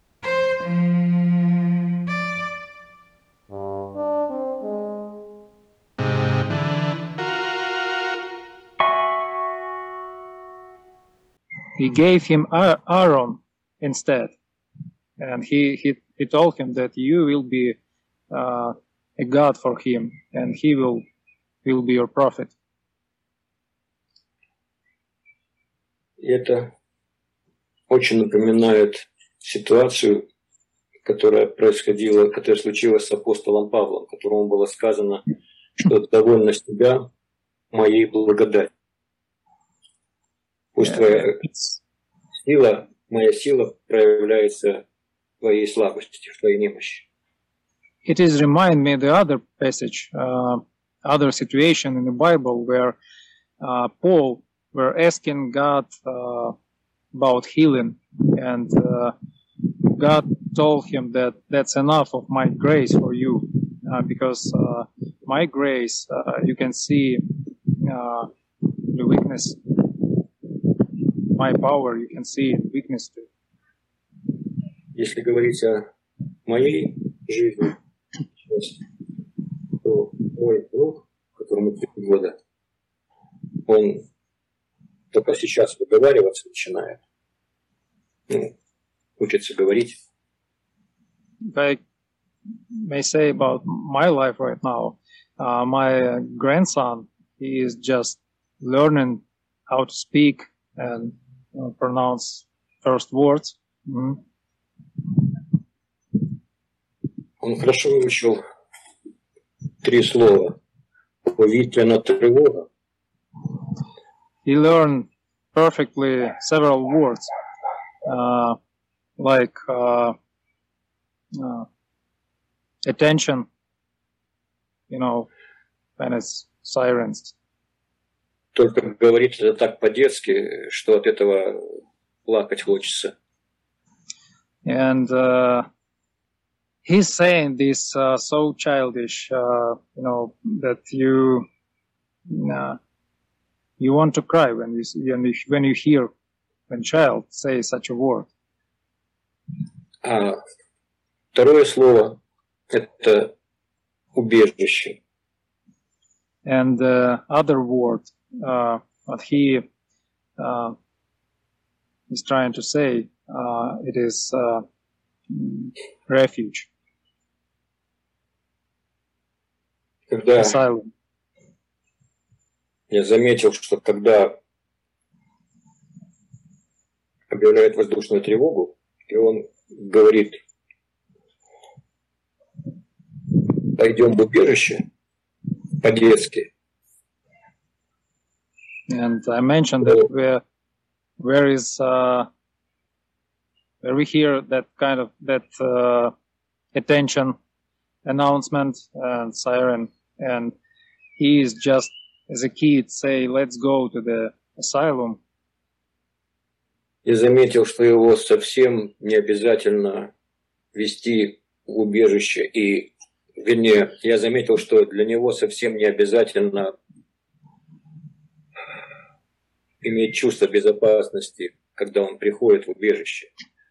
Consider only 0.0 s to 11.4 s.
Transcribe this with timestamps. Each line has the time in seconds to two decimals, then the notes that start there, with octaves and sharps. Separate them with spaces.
0.23 C5
0.64 F3
2.08 D5
3.51 G2
3.95 D4
4.30 C4
4.62 G#3
5.98 G#2 C3
6.50 D3 E3
7.18 F4 F#4 A#4
8.80 F#4 E5 G#5 C#6